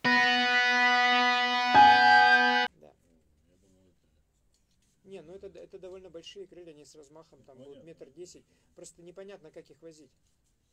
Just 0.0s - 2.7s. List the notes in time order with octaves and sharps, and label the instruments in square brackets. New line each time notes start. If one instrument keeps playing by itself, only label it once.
[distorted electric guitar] B3 B4 [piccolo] A#6
[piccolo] B6
[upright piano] G#5 [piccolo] G6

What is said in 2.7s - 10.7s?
Да. Я думал, это... Не, ну это, это довольно большие крылья, они с размахом, там будут Понятно. метр десять. Просто непонятно, как их возить.